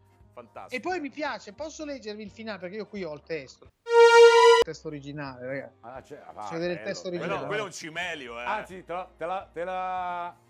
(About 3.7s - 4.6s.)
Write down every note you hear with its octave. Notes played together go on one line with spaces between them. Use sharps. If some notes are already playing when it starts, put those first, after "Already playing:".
A#4
B5